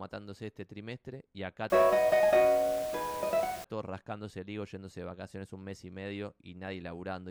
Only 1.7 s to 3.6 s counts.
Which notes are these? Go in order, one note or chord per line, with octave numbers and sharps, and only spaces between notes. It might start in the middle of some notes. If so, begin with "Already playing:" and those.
D#4 F#4 B4 C#5 E5
D#5 F#5
D#5 F#5
G#5
C#4 F#4 B4 D#5 F#5
D#4 G#4 B4
D#5
E5
F#5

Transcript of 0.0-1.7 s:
matándose este trimestre y acá